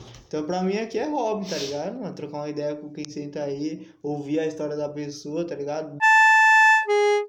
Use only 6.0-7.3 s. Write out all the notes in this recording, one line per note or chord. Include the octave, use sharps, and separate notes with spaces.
A5
G#4